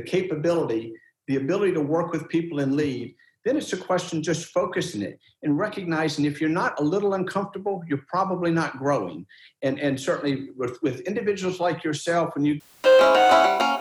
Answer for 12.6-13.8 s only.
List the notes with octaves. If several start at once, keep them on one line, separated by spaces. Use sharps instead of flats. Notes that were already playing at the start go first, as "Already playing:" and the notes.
D#3 C5
G#3 C#4 E4
D#3 F#5
G#3 C#4 E4
G3
A#3 C#4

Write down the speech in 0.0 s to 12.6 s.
capability, the ability to work with people and lead, then it's a question just focusing it and recognizing if you're not a little uncomfortable, you're probably not growing. And, and certainly with, with individuals like yourself, when you